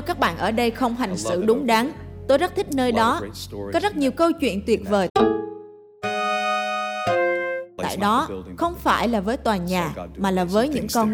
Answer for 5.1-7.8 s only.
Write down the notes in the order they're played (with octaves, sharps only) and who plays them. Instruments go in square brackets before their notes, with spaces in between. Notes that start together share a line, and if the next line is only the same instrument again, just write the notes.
[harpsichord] A2 G4 [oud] G#4
[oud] G#3 [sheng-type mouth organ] D#5 F#5 D#6
[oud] F4 [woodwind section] C5